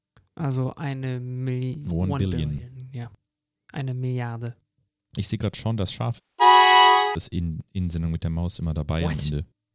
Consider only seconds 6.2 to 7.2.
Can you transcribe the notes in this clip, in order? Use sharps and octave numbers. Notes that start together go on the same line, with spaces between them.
F#4 G#4 B5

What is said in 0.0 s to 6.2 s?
Also eine Million. One billion. Ja. Eine Milliarde. Ich sehe gerade schon, dass Scharf